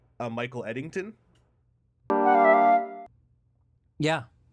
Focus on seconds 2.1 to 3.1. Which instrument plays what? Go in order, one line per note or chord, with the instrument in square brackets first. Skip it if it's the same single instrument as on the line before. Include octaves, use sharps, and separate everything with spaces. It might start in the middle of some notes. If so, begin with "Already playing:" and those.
Already playing: [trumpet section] G3 A#3 D4 G4
[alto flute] F#5
F5
E5
F5